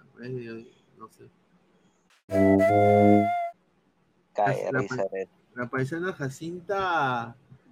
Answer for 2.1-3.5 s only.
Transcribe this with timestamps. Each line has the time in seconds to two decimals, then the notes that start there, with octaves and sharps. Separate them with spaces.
2.31 G2 E5
2.58 E5
2.68 G#2 F5